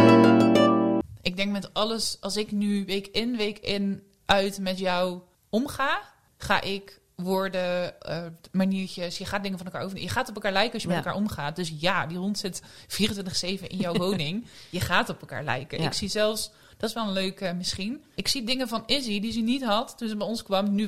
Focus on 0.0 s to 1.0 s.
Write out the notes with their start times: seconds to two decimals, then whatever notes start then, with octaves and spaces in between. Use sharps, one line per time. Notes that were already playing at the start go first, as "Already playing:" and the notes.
Already playing: A#2 G3 A#3 C#4 E4
0.09 E5
0.24 F5
0.40 E5
0.55 D5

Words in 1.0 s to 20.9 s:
ik denk met alles, als ik nu week in, week in uit met jou omga, ga ik woorden, eh, maniertjes, je gaat dingen van elkaar over. Je gaat op elkaar lijken als je Ja. met elkaar omgaat. Dus ja, die hond zit 24-7 in jouw woning. Je gaat op elkaar lijken. Ja. Ik zie zelfs, dat is wel een leuke misschien. Ik zie dingen van Izzy die ze niet had toen ze bij ons kwam, nu